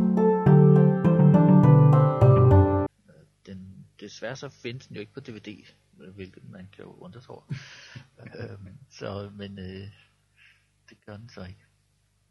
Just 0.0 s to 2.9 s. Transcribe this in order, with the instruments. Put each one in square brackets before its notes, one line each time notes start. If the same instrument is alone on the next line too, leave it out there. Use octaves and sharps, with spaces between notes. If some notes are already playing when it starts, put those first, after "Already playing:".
Already playing: [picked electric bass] F#3 A3 [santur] C4
[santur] A4
[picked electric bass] D3 F#3 [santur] G4
[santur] C4
[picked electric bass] E3 G3 [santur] C5
[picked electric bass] D3 F#3
[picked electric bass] E3 G3 [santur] D4
[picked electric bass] D3 F#3
[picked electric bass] B2 D3 [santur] B4
[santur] C4
[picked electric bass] A2 C3 [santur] G3
[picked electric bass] G2 B2
[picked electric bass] F#2 [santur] D4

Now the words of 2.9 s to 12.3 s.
Øh, Den, desværre så findes den jo ikke på DVD, hvilket man kan jo undre sig over. øhm, så, men øh, det gør den så ikke.